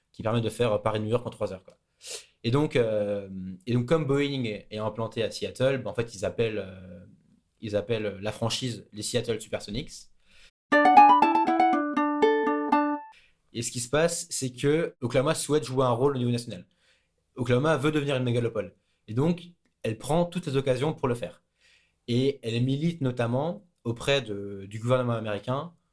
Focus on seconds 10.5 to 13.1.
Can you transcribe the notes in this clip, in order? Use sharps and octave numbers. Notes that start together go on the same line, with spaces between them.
D4 D5
F#5
D4 G#5
B5
E4 A5
A5
E4 F#5
F#5
D4
D4
A4
D4
D4 A5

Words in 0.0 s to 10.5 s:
qui permet de faire Paris-New York en 3 heures. Quoi. Et donc, et donc, comme Boeing est, implanté à Seattle, ben, en fait, ils appellent, ils appellent la franchise les Seattle Supersonics.